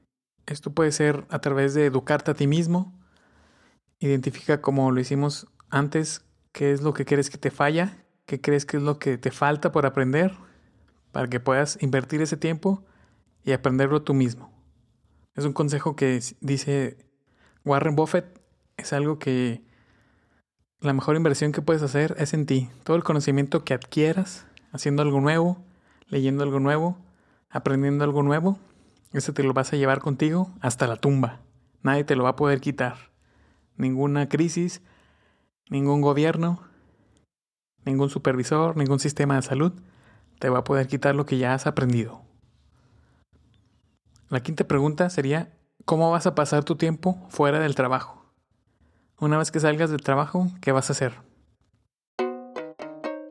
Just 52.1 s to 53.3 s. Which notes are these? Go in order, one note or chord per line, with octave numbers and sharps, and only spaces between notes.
B3 F#4 C5
D#3 B4
D3 D#3
D#4 C5 C#5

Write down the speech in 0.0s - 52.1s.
Esto puede ser a través de educarte a ti mismo. Identifica como lo hicimos antes, qué es lo que quieres que te falla ¿Qué crees que es lo que te falta por aprender para que puedas invertir ese tiempo y aprenderlo tú mismo? Es un consejo que dice Warren Buffett, es algo que la mejor inversión que puedes hacer es en ti. Todo el conocimiento que adquieras haciendo algo nuevo, leyendo algo nuevo, aprendiendo algo nuevo, ese te lo vas a llevar contigo hasta la tumba. Nadie te lo va a poder quitar. Ninguna crisis, ningún gobierno, Ningún supervisor, ningún sistema de salud te va a poder quitar lo que ya has aprendido. La quinta pregunta sería, ¿cómo vas a pasar tu tiempo fuera del trabajo? Una vez que salgas del trabajo, ¿qué vas a hacer?